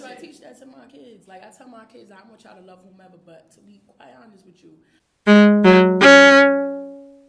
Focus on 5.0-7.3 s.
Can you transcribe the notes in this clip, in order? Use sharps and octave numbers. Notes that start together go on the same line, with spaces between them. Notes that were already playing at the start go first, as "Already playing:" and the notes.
G#3
F#3
C#4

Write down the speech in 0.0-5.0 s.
I teach that to my kids. Like I tell my kids, I want y'all to love whomever, but to be quite honest with you,